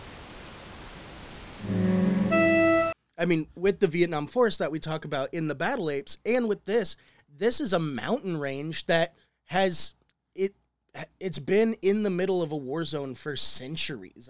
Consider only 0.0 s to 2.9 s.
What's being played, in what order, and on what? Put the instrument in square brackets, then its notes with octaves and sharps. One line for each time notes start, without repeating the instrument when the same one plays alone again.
[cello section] G#2 C#3 F#3
[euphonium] E4 [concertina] E5